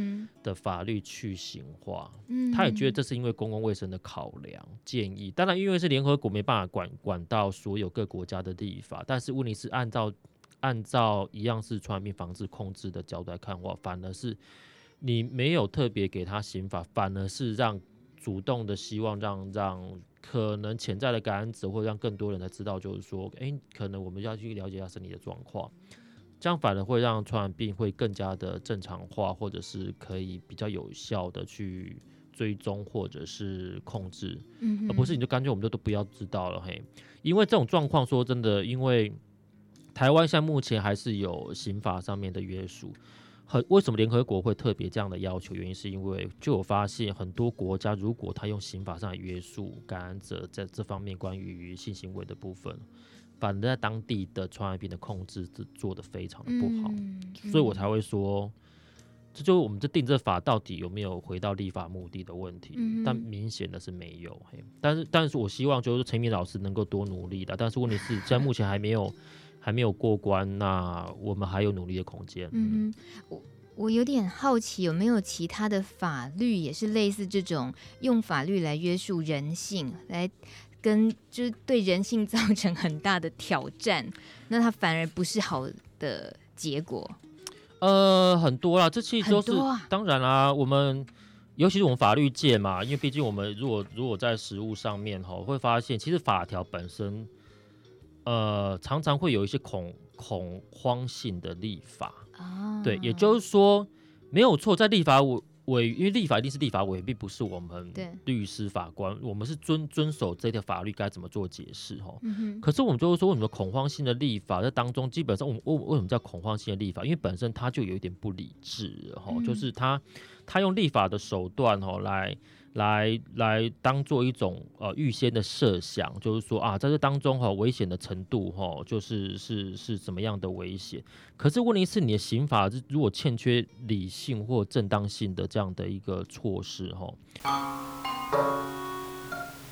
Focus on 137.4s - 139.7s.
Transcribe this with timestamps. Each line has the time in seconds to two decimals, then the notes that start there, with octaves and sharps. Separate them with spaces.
137.45 C#3 C4 G#5 D6 D#6
138.05 B3 G5 C6
138.33 C#3 F#4 A4 C#5 D5
139.32 F5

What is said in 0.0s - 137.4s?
的法律去刑化。嗯，他也觉得这是因为公共卫生的考量建议。当然，因为是联合国没办法管管到所有各国家的立法，但是问题是按照按照一样是传染病防治控制的角度来看的话，反而是你没有特别给他刑法，反而是让主动的希望让让。可能潜在的感染者，或者让更多人才知道，就是说，诶、欸，可能我们要去了解一下身体的状况，这样反而会让传染病会更加的正常化，或者是可以比较有效的去追踪或者是控制，嗯，而不是你就干脆我们就都不要知道了，嘿，因为这种状况，说真的，因为台湾现在目前还是有刑法上面的约束。很为什么联合国会特别这样的要求？原因是因为就有发现很多国家，如果他用刑法上来约束感染者在这方面关于性行为的部分，反正在当地的传染病的控制是做得非常的不好，嗯嗯、所以我才会说，这就我们这定这法到底有没有回到立法目的的问题？嗯、但明显的是没有。但是，但是我希望就是陈明老师能够多努力的。但是问题是，现在目前还没有。还没有过关，那我们还有努力的空间。嗯，我我有点好奇，有没有其他的法律也是类似这种用法律来约束人性，来跟就是对人性造成很大的挑战，那它反而不是好的结果。呃，很多啦，这其实都是、啊、当然啦。我们尤其是我们法律界嘛，因为毕竟我们如果如果在实务上面哈，会发现其实法条本身。呃，常常会有一些恐恐慌性的立法，啊、对，也就是说没有错，在立法委委，因为立法一定是立法委员，并不是我们律师法官，我们是遵遵守这条法律该怎么做解释哈。可是我们就是说，为什么恐慌性的立法在当中，基本上我们为为什么叫恐慌性的立法？因为本身它就有一点不理智哈，嗯、就是他他用立法的手段哈来。来来当做一种呃预先的设想，就是说啊，在这当中哈、哦、危险的程度哈、哦，就是是是怎么样的危险？可是问题是，你的刑法如果欠缺理性或正当性的这样的一个措施哈、哦，